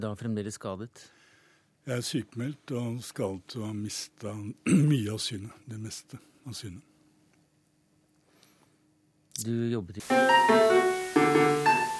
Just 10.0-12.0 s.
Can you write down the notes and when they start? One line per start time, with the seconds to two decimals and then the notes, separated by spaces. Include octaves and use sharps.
10.10 C4
10.29 A#5
10.48 A3
10.70 F#4
11.16 D3
11.35 D3
11.66 A5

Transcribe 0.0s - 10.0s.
da fremdeles skadet? Jeg er sykemeldt og skadet og har mista mye av synet. Det meste av synet. Du jobbet